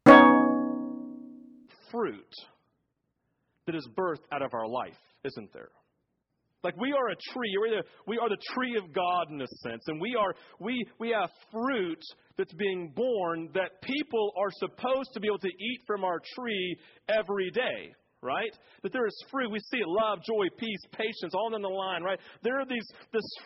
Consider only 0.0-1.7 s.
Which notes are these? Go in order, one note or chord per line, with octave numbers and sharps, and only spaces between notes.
B3 C#4 D#4 C#5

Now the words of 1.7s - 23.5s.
fruit that is birthed out of our life, isn't there? Like we are a tree. We're the, we are the tree of God in a sense. And we are we we have fruit that's being born that people are supposed to be able to eat from our tree every day. Right? That there is fruit. We see it love, joy, peace, patience, all in the line, right? There are these this